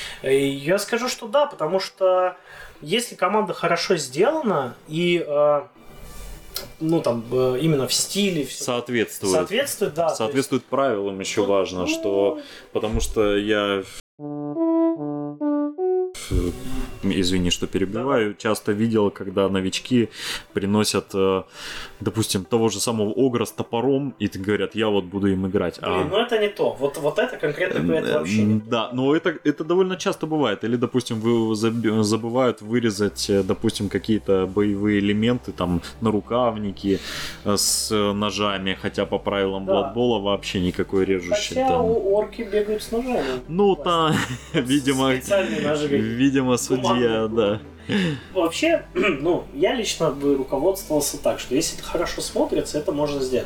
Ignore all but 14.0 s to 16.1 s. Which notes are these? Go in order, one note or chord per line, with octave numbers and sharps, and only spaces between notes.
D3
E4
D3
D4
F#4